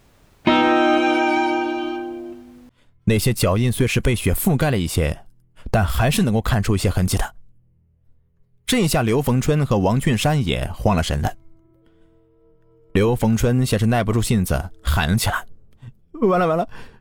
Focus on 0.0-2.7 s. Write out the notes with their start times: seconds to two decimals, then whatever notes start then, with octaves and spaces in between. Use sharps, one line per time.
0.47 B3 D#4 F4 D#5 G5 E6